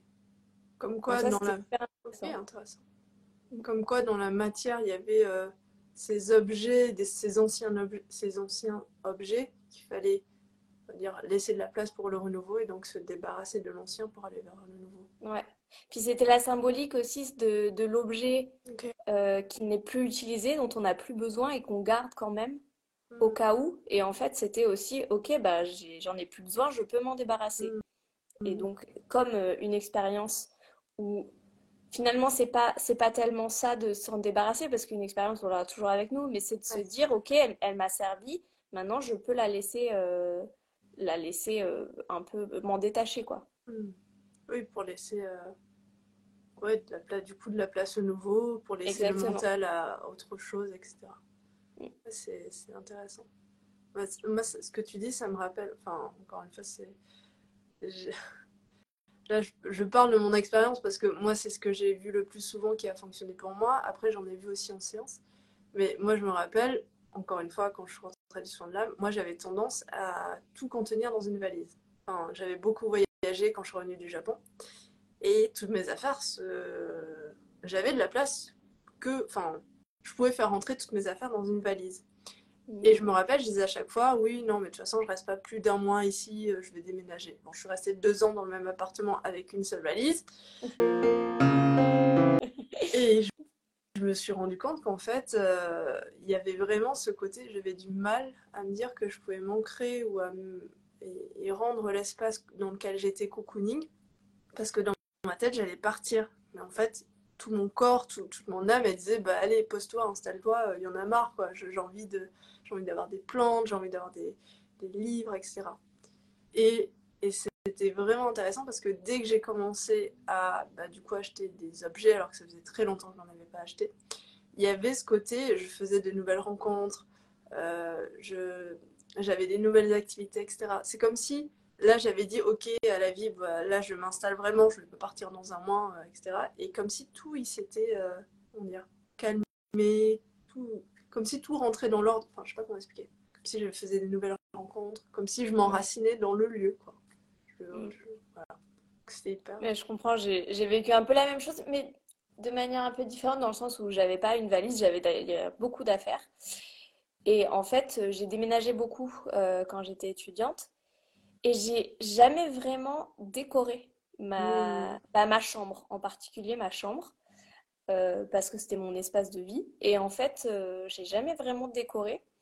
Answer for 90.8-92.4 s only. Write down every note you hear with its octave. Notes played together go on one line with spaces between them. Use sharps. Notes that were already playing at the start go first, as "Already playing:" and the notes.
Already playing: F3 A#3
A#3
C#3
C4
E3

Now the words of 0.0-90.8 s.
Comme quoi, dans la... Comme quoi, dans la matière, il y avait ces objets, des, ces, anciens ces anciens objets qu'il fallait dire, laisser de la place pour le renouveau et donc se débarrasser de l'ancien pour aller vers le nouveau. Ouais. Puis c'était la symbolique aussi de, de l'objet euh, qui n'est plus utilisé, dont on n'a plus besoin et qu'on garde quand même mm. au cas où. Et en fait, c'était aussi, ok, bah, j'en ai, plus besoin, je peux m'en débarrasser. Mm. Et donc, comme euh, une expérience où finalement, c'est pas, c'est pas tellement ça de s'en débarrasser, parce qu'une expérience, on l'aura toujours avec nous, mais c'est de se dire, ok, elle, m'a servi, maintenant je peux la laisser, euh, la laisser un peu m'en détacher, quoi. Mm. Oui, pour laisser euh, ouais, de la place, du coup de la place au nouveau, pour laisser le mental à autre chose, etc. Mm. C'est intéressant. Moi, ce que tu dis, ça me rappelle, enfin, encore une fois, c'est. Là, je, parle de mon expérience parce que moi, c'est ce que j'ai vu le plus souvent qui a fonctionné pour moi. Après, j'en ai vu aussi en séance. Mais moi, je me rappelle, encore une fois, quand je rentrais du soin de l'âme, moi, j'avais tendance à tout contenir dans une valise. Enfin, j'avais beaucoup voyagé quand je suis revenue du Japon. Et toutes mes affaires, j'avais de la place que. Enfin, je pouvais faire rentrer toutes mes affaires dans une valise. Et je me rappelle, je disais à chaque fois, oui, non, mais de toute façon, je reste pas plus d'un mois ici, euh, je vais déménager. Bon, je suis restée deux ans dans le même appartement avec une seule valise.